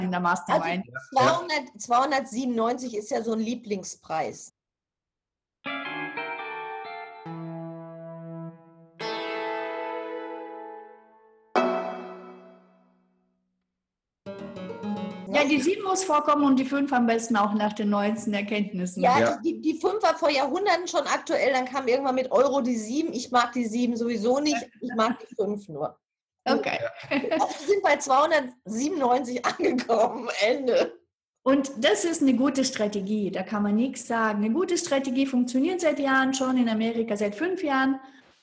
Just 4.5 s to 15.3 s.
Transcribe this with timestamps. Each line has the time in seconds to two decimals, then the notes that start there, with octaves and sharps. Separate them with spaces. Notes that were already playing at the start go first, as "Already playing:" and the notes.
5.66 C#4 D5 E5 F5
5.85 D#3 D4 F#4 G#5 C6
6.17 A#4 E5 G5
6.39 F#4 A4 G5 D6
6.85 A4 F5
7.26 E3
9.01 A3 E4 G#4 A4 B4
11.56 F#3 B3 E5
14.26 G3
14.39 D#2
14.56 F#3
14.69 A#4
14.83 G#3
14.96 F#3
15.11 F#3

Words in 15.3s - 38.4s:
Ne? Ja, die 7 muss vorkommen und die 5 am besten auch nach den neuesten Erkenntnissen. Ja, ja. Die, die 5 war vor Jahrhunderten schon aktuell, dann kam irgendwann mit Euro die 7. Ich mag die 7 sowieso nicht, ich mag die 5 nur. Okay. Wir sind bei 297 angekommen. Ende. Und das ist eine gute Strategie, da kann man nichts sagen. Eine gute Strategie funktioniert seit Jahren schon, in Amerika seit fünf Jahren.